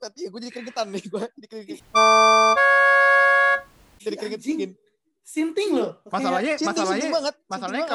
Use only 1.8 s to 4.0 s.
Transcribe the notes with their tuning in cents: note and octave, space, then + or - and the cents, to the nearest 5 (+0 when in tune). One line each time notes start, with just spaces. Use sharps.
A3 +0 D6 +5
C#5 +0 F5 +30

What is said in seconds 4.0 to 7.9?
jadi keringet Anjing. dingin. sinting loh Kayak- Masalahnya, Sinting, masalahnya, sinting banget. Sinting masalahnya banget.